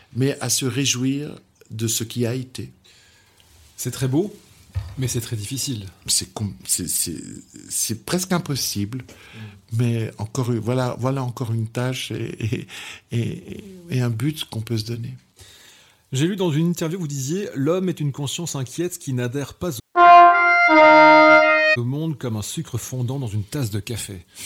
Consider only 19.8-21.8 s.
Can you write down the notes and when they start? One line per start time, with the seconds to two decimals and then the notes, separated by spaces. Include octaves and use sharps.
19.97 F4 G4
20.34 F5
20.70 D#4 F5
21.44 D#5